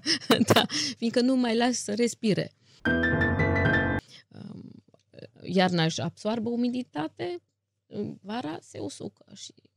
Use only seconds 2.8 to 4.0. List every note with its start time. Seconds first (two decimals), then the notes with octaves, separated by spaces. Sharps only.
2.85 E2 G6
3.03 A6
3.12 F#1
3.21 A6
3.39 F#1 B6
3.56 B6
3.65 F#1 G6
3.73 A6